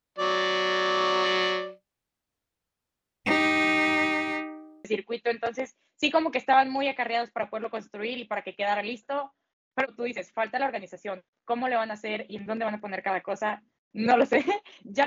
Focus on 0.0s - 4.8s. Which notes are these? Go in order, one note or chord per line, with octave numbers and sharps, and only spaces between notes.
F#3 D5
D#4 G4